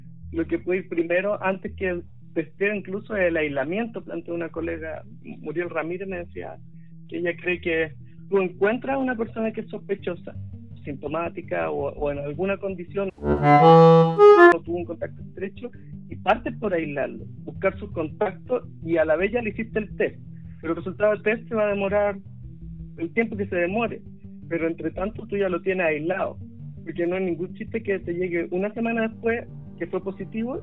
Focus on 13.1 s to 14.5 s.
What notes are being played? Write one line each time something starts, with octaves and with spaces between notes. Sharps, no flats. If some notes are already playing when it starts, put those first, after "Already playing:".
D2
D3
E3
G#4
F4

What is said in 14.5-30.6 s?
o tuvo un contacto estrecho y partes por aislarlo, buscar sus contactos y a la vez ya le hiciste el test. Pero el resultado del test se va a demorar el tiempo que se demore, pero entre tanto tú ya lo tienes aislado, porque no hay ningún chiste que te llegue una semana después que fue positivo